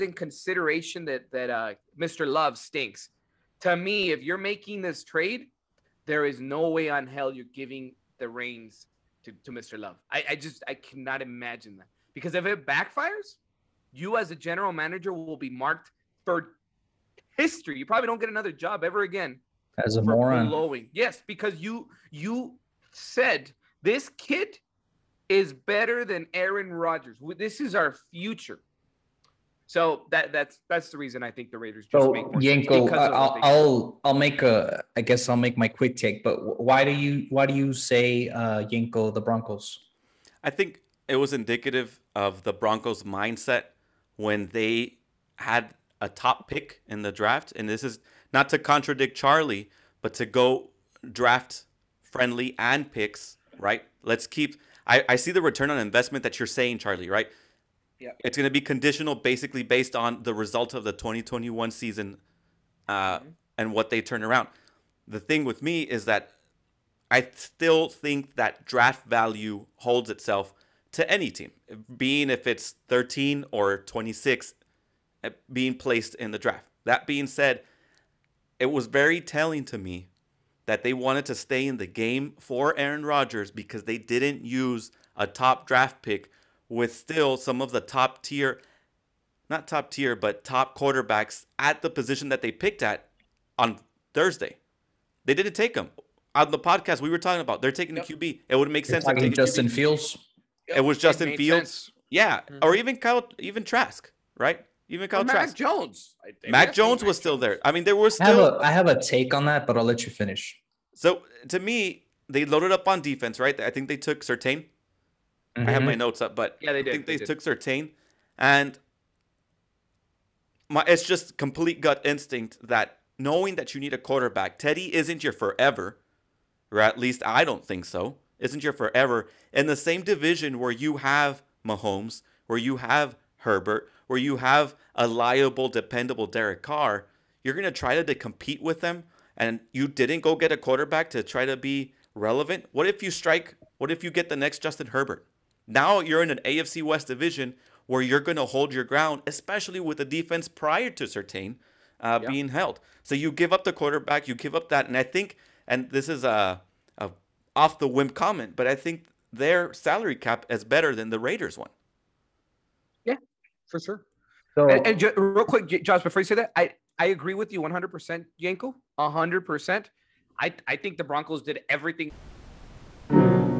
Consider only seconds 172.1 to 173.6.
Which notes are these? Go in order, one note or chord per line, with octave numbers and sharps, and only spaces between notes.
B2 D3 F3 F#3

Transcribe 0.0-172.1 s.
in consideration that that uh, Mr. Love stinks. To me, if you're making this trade, there is no way on hell you're giving the reins to, to Mr. Love. I, I just I cannot imagine that because if it backfires, you as a general manager will be marked for history. You probably don't get another job ever again As a moron. blowing. Yes, because you you said this kid is better than Aaron Rodgers. This is our future. So that that's that's the reason I think the Raiders just So make more sense Yenko, because of I'll, I'll I'll make a I guess I'll make my quick take. But why do you why do you say uh, Yenko the Broncos? I think it was indicative of the Broncos' mindset when they had a top pick in the draft. And this is not to contradict Charlie, but to go draft friendly and picks, right? Let's keep. I, I see the return on investment that you're saying, Charlie, right? Yeah. It's going to be conditional basically based on the result of the 2021 season uh, and what they turn around. The thing with me is that I still think that draft value holds itself to any team, being if it's 13 or 26 uh, being placed in the draft. That being said, it was very telling to me that they wanted to stay in the game for Aaron Rodgers because they didn't use a top draft pick with still some of the top tier, not top tier, but top quarterbacks at the position that they picked at on Thursday. They didn't take him. On the podcast we were talking about, they're taking Yep. the QB. It would make sense to Talking take Justin QB. Fields. It was Justin made Fields. sense. Yeah, Mhm. or even Kyle, even Trask, right? Even Kyle Or Mac Trask. Jones. I think. Mac Definitely Jones Mac was still Jones. there. I mean, there was I have, still a, I have a take on that, but I'll let you finish. So to me, they loaded up on defense, right? I think they took Surtain. I have my mm-hmm. notes up, but Yeah, they I think they, they did. took Surtain, and my it's just complete gut instinct that knowing that you need a quarterback, Teddy isn't your forever, or at least I don't think so. Isn't your forever in the same division where you have Mahomes, where you have Herbert, where you have a liable, dependable Derek Carr? You're gonna try to, to compete with them, and you didn't go get a quarterback to try to be relevant. What if you strike? What if you get the next Justin Herbert? Now you're in an AFC West division where you're going to hold your ground, especially with the defense prior to Surtain uh, Yeah. being held. So you give up the quarterback, you give up that, and I think, and this is a, a off the whim comment, but I think their salary cap is better than the Raiders one. Yeah, for sure. So And, and ju- real quick, J- Josh, before you say that, I, I agree with you 100%, Yenko, 100%. I, I think the Broncos did everything